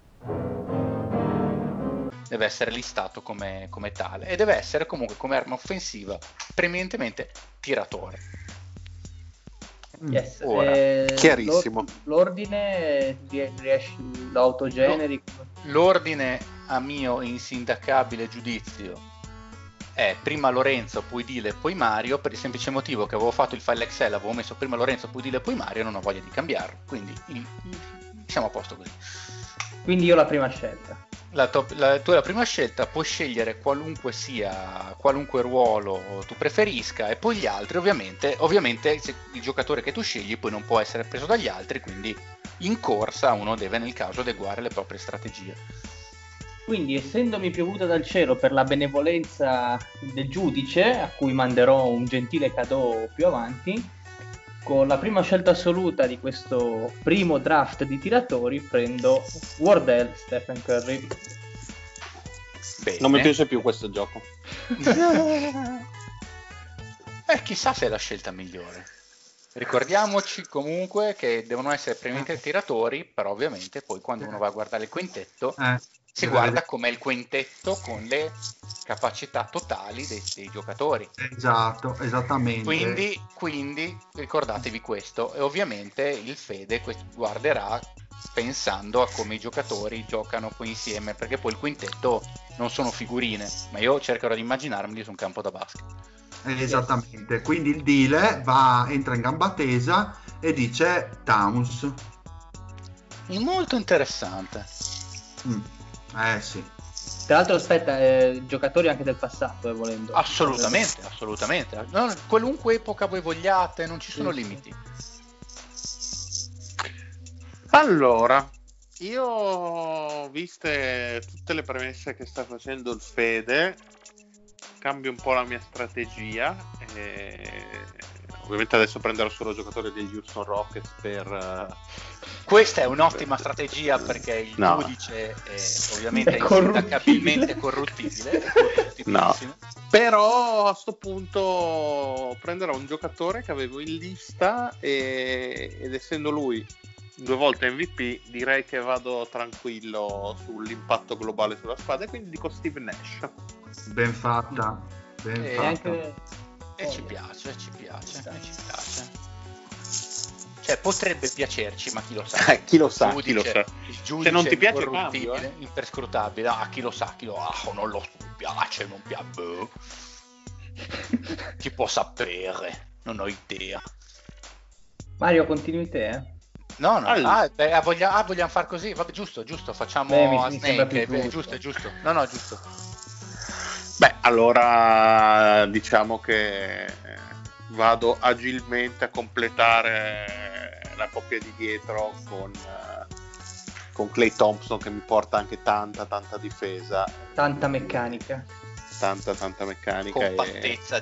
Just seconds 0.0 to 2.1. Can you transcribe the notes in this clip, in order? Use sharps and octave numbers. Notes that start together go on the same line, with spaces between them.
F#1 B1 E2 B2
F1 F#2 A2 D#3 F3 C4
E2 A2 D3 D#3 G3 A#3
C#2 E3 F#3 C4